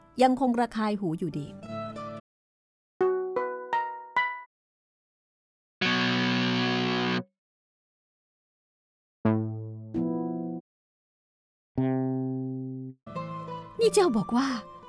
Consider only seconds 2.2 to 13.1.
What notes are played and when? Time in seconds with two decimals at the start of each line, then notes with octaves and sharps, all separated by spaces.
3.01 F#4
3.36 B4
3.73 A#5
4.17 B5
5.82 B2 F#3
9.25 A2
9.94 F3 B3 E4
11.78 C3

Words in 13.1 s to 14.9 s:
นี่เจ้าบอกว่า